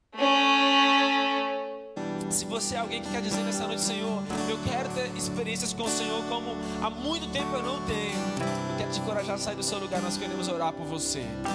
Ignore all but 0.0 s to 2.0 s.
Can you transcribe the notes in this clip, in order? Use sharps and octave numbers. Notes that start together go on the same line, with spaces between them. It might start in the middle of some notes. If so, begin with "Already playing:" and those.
A3 C#4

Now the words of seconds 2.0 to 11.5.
se você é alguém que quer dizer nessa noite, Senhor, eu quero ter experiências com o Senhor como há muito tempo eu não tenho. Eu quero te encorajar a sair do seu lugar, nós queremos orar por você.